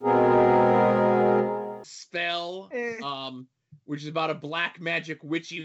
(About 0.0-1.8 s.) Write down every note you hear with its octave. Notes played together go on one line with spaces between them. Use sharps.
B2 G#3 B3 C4 G#4 A#4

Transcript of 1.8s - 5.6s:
spell, eh. um, which is about a black magic witchy